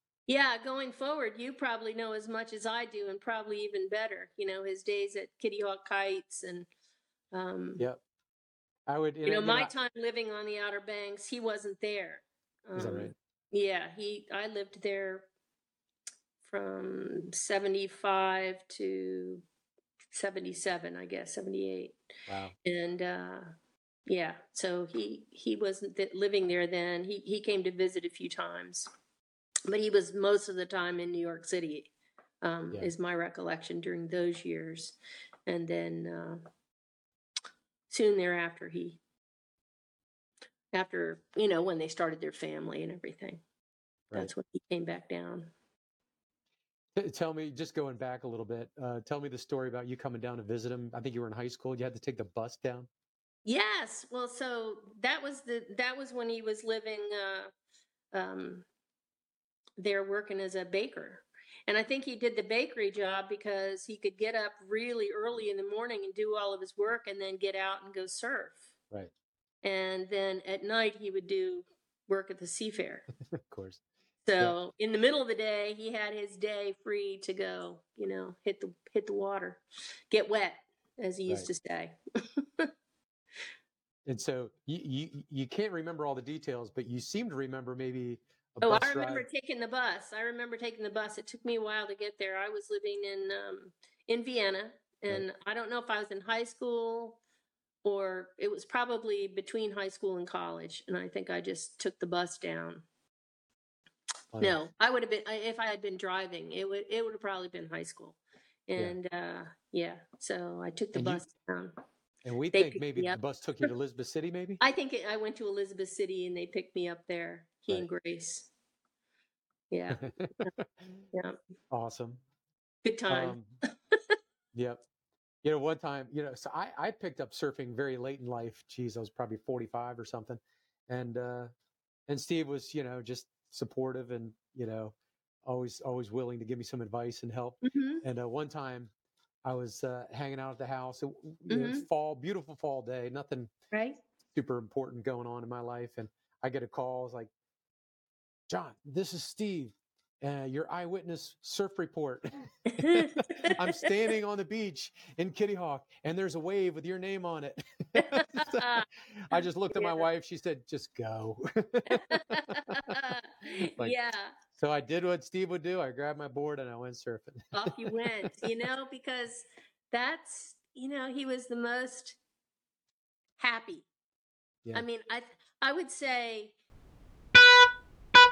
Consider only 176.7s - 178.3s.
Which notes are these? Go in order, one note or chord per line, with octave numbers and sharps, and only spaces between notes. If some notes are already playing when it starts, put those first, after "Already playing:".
B4
B4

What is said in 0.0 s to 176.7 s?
yeah, going forward, you probably know as much as I do, and probably even better. You know his days at Kitty Hawk Kites, and um, yep. I would. you know my I- time living on the Outer Banks, he wasn't there. Is that Um, right? Yeah, he. I lived there from seventy-five to seventy-seven, I guess, seventy-eight, Wow. and uh, yeah. So he he wasn't th- living there then. He he came to visit a few times, but he was most of the time in New York City. Um, Yeah. Is my recollection during those years, and then uh, soon thereafter he after you know when they started their family and everything Right. that's when he came back down Tell me, just going back a little bit. Uh, tell me the story about you coming down to visit him. I think you were in high school. You had to take the bus down. yes well so that was the that was when he was living uh um there working as a baker and i think he did the bakery job because he could get up really early in the morning and do all of his work and then get out and go surf Right. and then at night he would do work at the seafair of course. So in the middle of the day, he had his day free to go, you know, hit the hit the water, get wet, as he used to say. And so you, you you can't remember all the details, but you seem to remember maybe Oh, I remember ride. taking the bus. I remember taking the bus. It took me a while to get there. I was living in um, in Vienna, and I don't know if I was in high school or it was probably between high school and college. And I think I just took the bus down. No, I would have been if I had been driving. It would it would have probably been high school, Yeah. and uh, yeah. So I took the And you- bus down. And we They think maybe the up. bus took you to Elizabeth City, maybe. I think it, I went to Elizabeth City and they picked me up there. He and Grace. Yeah, yeah. awesome. Good time. Um, yep. You know, one time, you know, so I, I picked up surfing very late in life. Geez, I was probably 45 or something. And, uh, and Steve was, you know, just supportive and, you know, always, always willing to give me some advice and help. hmm And, uh, one time I was, uh, hanging out at the house, it, you know, it's fall, beautiful fall day, nothing Right? super important going on in my life. And I get a call. It's like, John, this is Steve, uh, your eyewitness surf report. I'm standing on the beach in Kitty Hawk, and there's a wave with your name on it. I just looked at my wife. She said, "Just go." Like- yeah, so I did what Steve would do. I grabbed my board and I went surfing. off you went. You know, because that's you know he was the most happy. Yeah. I mean, I I would say